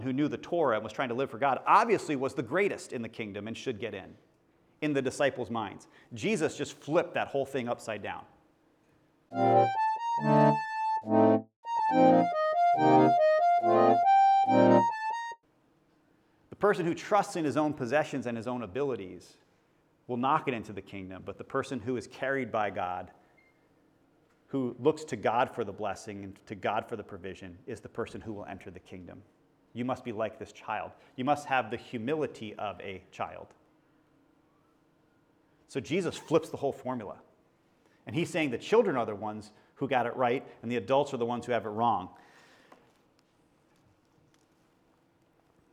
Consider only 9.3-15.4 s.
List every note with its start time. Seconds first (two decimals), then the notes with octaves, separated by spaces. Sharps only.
9.33 A#2 G3 C4 F5
9.55 G5
9.76 A5
9.98 A#5
10.19 D3 A3 D#4 A5
11.04 A2 A3 C4 D#4
11.66 A#5
11.77 A5
11.90 A#2 F3 C4 D#4 G5
12.12 F5
12.33 D#5
12.54 F5
12.76 C3 D#3 A#3 D#4 G5
12.97 F5
13.19 D#5
13.40 F5
13.62 A#2 A3 C4 F4 F5
13.75 D#5
13.87 F5
14.05 G5
14.47 A#2 G3 C4 D#4 G5
14.69 A#5
14.90 A5
15.12 A#5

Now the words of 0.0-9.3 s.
who knew the Torah and was trying to live for God, obviously was the greatest in the kingdom and should get in, in the disciples' minds. Jesus just flipped that whole thing upside down.